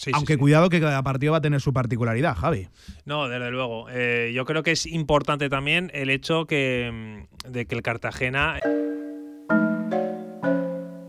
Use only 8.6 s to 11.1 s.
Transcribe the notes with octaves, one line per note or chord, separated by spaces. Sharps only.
D4 A#4 D5 E5
F3 G#3 A3 D#4
F#4 C#5 D5 F5 F#5
F3 C#4 C5 C#5 E5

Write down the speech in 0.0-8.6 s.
Aunque cuidado que cada partido va a tener su particularidad, Javi. No, desde luego. Eh, yo creo que es importante también el hecho que, mm, de que el Cartagena